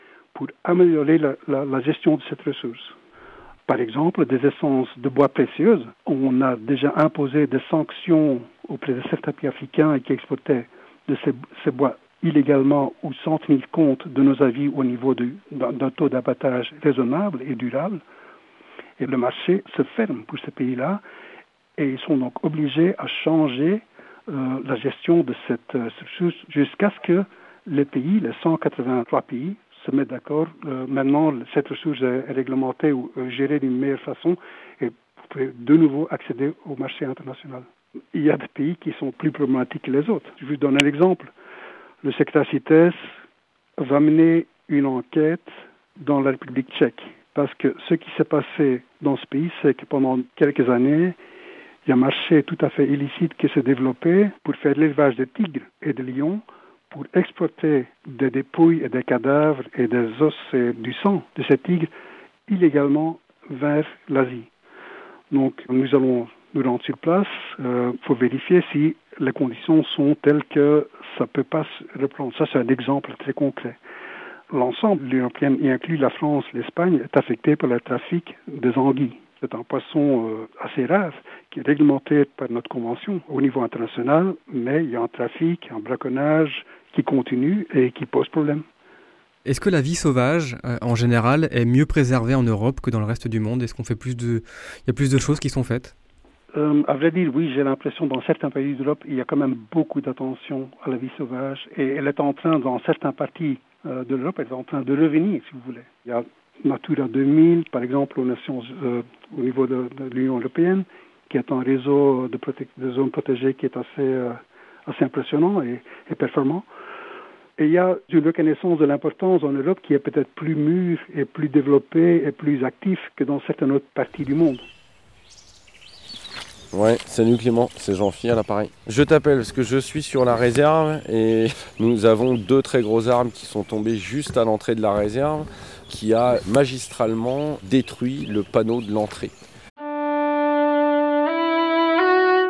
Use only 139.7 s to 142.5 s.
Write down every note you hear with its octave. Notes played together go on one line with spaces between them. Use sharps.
D4
E4
F#4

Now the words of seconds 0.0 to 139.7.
pour améliorer la, la gestion de cette ressource. Par exemple, des essences de bois précieuses, on a déjà imposé des sanctions auprès de certains pays africains qui exportaient de ces, ces bois illégalement ou sans tenir compte de nos avis au niveau d'un taux d'abattage raisonnable et durable. Et le marché se ferme pour ces pays-là et ils sont donc obligés à changer euh, la gestion de cette euh, ressource jusqu'à ce que les pays, les 183 pays, se mettent d'accord. Euh, maintenant, cette ressource est réglementée ou gérée d'une meilleure façon et vous pouvez de nouveau accéder au marché international. Il y a des pays qui sont plus problématiques que les autres. Je vous donne un exemple le secrétaire CITES va mener une enquête dans la République tchèque. Parce que ce qui s'est passé dans ce pays, c'est que pendant quelques années, il y a un marché tout à fait illicite qui s'est développé pour faire l'élevage de tigres et de lions, pour exporter des dépouilles et des cadavres et des os et du sang de ces tigres illégalement vers l'Asie. Donc nous allons nous rendre sur place euh, pour vérifier si les conditions sont telles que ça ne peut pas se reprendre. Ça, c'est un exemple très concret. L'ensemble de l'Union européenne, y inclut la France, l'Espagne, est affecté par le trafic des anguilles. C'est un poisson euh, assez rare qui est réglementé par notre convention au niveau international, mais il y a un trafic, un braconnage qui continue et qui pose problème. Est-ce que la vie sauvage, euh, en général, est mieux préservée en Europe que dans le reste du monde? Est-ce qu'on fait plus de, il y a plus de choses qui sont faites? Euh, à vrai dire, oui, j'ai l'impression dans certains pays d'Europe, il y a quand même beaucoup d'attention à la vie sauvage et elle est en train, dans certains parties euh, de l'Europe, elle est en train de revenir, si vous voulez. Il y a Natura 2000, par exemple, aux nations, euh, au niveau de, l'Union européenne, qui est un réseau de, de, zones protégées qui est assez, assez impressionnant et, et performant. Et il y a une reconnaissance de l'importance en Europe qui est peut-être plus mûre et plus développée et plus active que dans certaines autres parties du monde. Ouais, salut Clément, c'est Jean-Philippe à l'appareil. Je t'appelle parce que je suis sur la réserve et nous avons deux très gros arbres qui sont tombés juste à l'entrée de la réserve. qui a magistralement détruit le panneau de l'entrée.